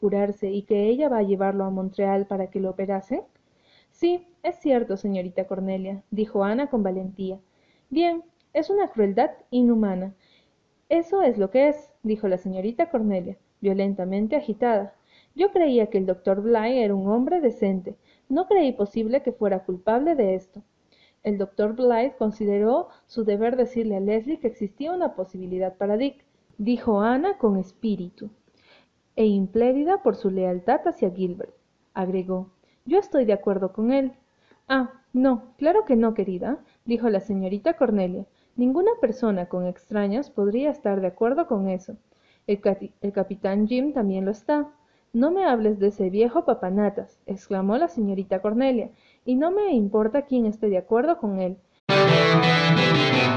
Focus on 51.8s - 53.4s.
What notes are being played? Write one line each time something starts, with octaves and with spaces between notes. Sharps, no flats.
D3 G3
E3 A3
B3
E3
D3
C3 E3
D3
B2